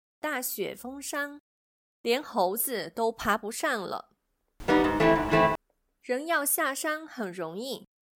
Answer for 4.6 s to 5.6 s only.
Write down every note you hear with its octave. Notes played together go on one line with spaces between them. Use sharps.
G3 B3 D#4
G#2
E3 A3 C4 E4
G#2
E3 A3 C4 E4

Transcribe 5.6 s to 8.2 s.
人要下山很容易，